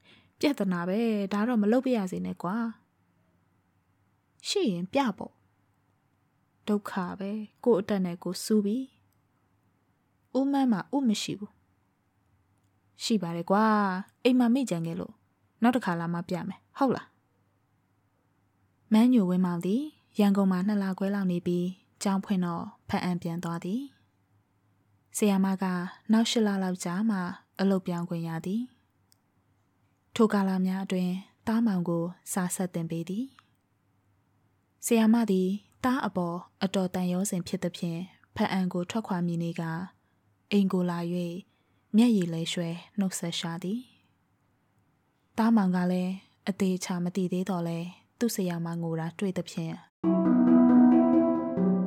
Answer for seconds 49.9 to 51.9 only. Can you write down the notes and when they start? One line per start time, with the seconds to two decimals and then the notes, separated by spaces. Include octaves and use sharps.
50.04 F#3 E4
50.25 B3 D#4
50.47 B3 E4
50.69 B3 D#4
50.92 C4 E4
51.13 C4 E4
51.35 C4
51.57 F#3 G4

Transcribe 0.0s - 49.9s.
ပြဿနာပဲဒါတော့မလုပ်ပြရစေနဲ့ကွာရှိရင်ပြပေါ့ဒုက္ခပဲကို့အတက်နဲ့ကိုစူးပြီးဦးမန်းမှာဥမရှိဘူးရှိပါတယ်ကွာအိမ်မှာမိကြံခဲ့လို့နောက်တစ်ခါလာမှပြမယ်ဟုတ်လားမန်းညိုဝင်းမောင်သည်ရန်ကုန်မှာနှစ်လခွဲလောက်နေပြီးကျောင်းဖွင့်တော့ဖတ်အံပြန်သွားသည်ဆီယာမကနောက်၈လလောက်ကြာမှအလုပ်ပြောင်းခွင့်ရသည်ထိုကာလများအတွင်းတားမောင်ကိုစာဆက်တင်ပေးသည်ဆီယာမသည်တားအပေါ်အတော်တန်ရောစင်ဖြစ်သဖြင့်ဖတ်အံကိုထွက်ခွာမိနေကအိမ်ကိုလာ၍မျက်ရည်လဲရွှဲနှုတ်ဆက်ရှာသည်တားမောင်ကလည်းအသေးချာမသိသေးတော့လဲသူ့ဆရာမငိုတာတွေ့သဖြင့်